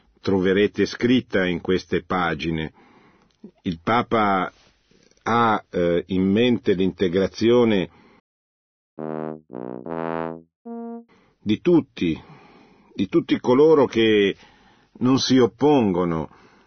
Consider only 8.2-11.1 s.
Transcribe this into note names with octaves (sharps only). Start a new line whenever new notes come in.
D#2
B1
E2
A#3